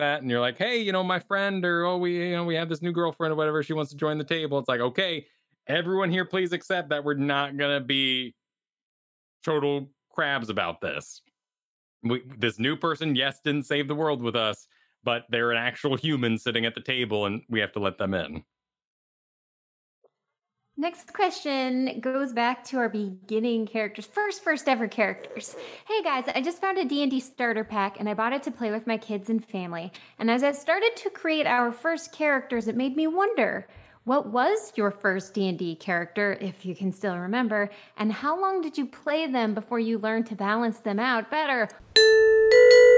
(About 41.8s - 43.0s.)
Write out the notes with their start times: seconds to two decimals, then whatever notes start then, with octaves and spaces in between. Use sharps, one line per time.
41.96 A4
42.52 B4
42.71 B4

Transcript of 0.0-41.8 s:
that and you're like, "Hey, you know, my friend or oh, we you know, we have this new girlfriend or whatever, she wants to join the table." It's like, "Okay, everyone here please accept that we're not to be total crabs about this." we, this new person, yes, didn't save the world with us, but they're an actual human sitting at the table, and we have to let them in. Next question goes back to our beginning characters. First, first ever characters. Hey guys, I just found a D&D starter pack and I bought it to play with my kids and family. And as I started to create our first characters, it made me wonder, what was your first D&D character, if you can still remember, and how long did you play them before you learned to balance them out better